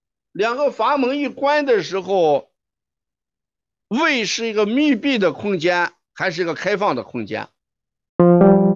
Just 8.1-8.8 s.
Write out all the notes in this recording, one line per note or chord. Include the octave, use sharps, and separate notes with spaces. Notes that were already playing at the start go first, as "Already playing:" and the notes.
F3
G3